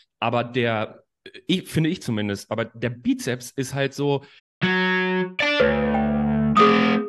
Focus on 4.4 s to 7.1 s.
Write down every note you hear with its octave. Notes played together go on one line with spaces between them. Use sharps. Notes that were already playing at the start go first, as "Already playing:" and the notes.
F#3
D5 A5
D2 B4 C#5
G5
A3 C4 G#4 D#6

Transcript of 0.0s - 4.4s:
Aber der, ich, finde ich zumindest, aber der Bizeps ist halt so,